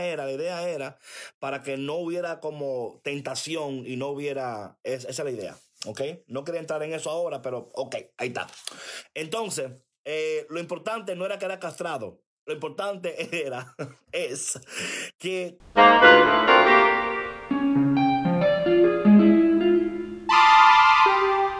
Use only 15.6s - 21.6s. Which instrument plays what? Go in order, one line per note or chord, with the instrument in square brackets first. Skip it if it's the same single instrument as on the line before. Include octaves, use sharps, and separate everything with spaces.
[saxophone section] G#2 A#3
D2 F4 B4
A2
C4 D4 F4 F#4 A#4
A#3 G4
[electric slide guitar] C#4
C#3
G5
F3
D5
F4
G#4
G#3
E4
F4
[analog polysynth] A5 B5 C6 D6 D#6 F6
G4